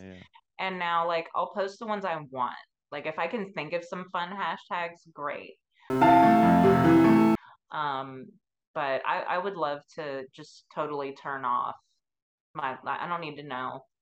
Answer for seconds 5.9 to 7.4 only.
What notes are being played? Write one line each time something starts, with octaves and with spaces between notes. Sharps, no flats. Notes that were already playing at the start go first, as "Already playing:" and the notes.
Already playing: C3
E3 F5 A5
A3
F2
C3
E3
A3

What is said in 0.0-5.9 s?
Yeah, yeah. And now like I'll post the ones I want. Like if I can think of some fun hashtags, great.